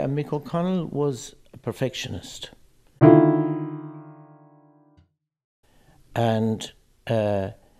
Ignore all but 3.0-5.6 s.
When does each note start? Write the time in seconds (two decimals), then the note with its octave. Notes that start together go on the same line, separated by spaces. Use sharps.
3.01 D3 D#3 E4 F4